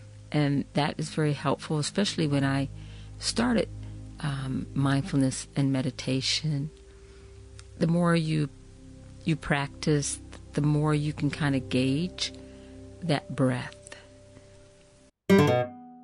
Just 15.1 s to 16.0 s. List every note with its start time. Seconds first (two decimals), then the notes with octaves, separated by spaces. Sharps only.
15.30 G3
15.38 D3
15.47 B2